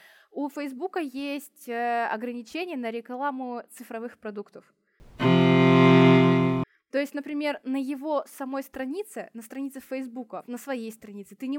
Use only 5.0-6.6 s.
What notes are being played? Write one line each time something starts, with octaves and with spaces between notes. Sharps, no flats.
C3 F3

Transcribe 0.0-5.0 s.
У Фейсбука есть э, ограничения на рекламу цифровых продуктов.